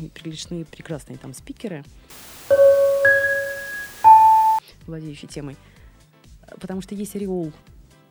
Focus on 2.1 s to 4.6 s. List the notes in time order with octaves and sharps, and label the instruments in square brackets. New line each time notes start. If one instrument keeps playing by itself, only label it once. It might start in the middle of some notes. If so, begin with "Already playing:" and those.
[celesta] C#5
G#6
A5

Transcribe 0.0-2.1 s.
Приличные, прекрасные там спикеры,